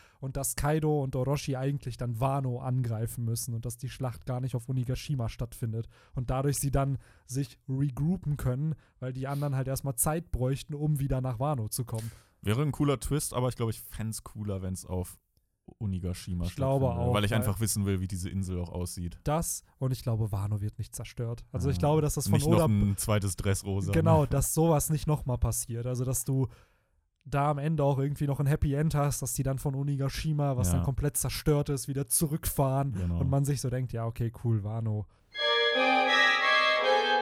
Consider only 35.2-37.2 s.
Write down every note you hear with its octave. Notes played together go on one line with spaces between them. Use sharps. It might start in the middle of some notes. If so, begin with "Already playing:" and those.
A#4 D5 G#6 C7
C4 G#4 D5 G5 D#6 D7
D5 D#6 E6 G#6 A#6 B6
D#5 C#6 D6 E6 G#6 C7
B3 G#4 A4 C5 G#5 G6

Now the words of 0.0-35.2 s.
und dass Kaido und Orochi eigentlich dann Wano angreifen müssen und dass die Schlacht gar nicht auf Onigashima stattfindet und dadurch sie dann sich regroupen können, weil die anderen halt erstmal Zeit bräuchten, um wieder nach Wano zu kommen. Wäre ein cooler Twist, aber ich glaube, ich fände es cooler, wenn es auf Onigashima Ich glaube auch, Weil ich einfach wissen will, wie diese Insel auch aussieht. Das und ich glaube, Wano wird nicht zerstört. Also ich Ah, glaube, dass das von Nicht Oda noch ein zweites Dressrosa. Genau, dass sowas nicht nochmal passiert. Also, dass du da am Ende auch irgendwie noch ein Happy End hast, dass die dann von Onigashima, was Ja. dann komplett zerstört ist, wieder zurückfahren Genau. und man sich so denkt, ja, okay, cool, Wano